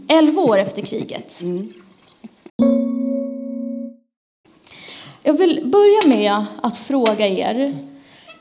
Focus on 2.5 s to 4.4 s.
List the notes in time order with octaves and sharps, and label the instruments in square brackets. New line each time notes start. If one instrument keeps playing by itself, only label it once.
[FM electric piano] A#3 C4 C#5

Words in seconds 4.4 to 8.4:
Jag vill börja med att fråga er,